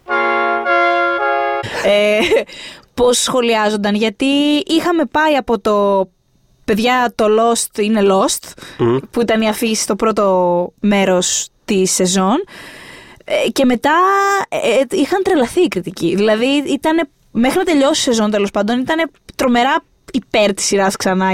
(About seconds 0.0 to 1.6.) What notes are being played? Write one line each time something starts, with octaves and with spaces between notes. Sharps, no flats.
A#3 F4 G#4 C#5 F5
F4 C#5 F5
F4 G#4 C#5 F5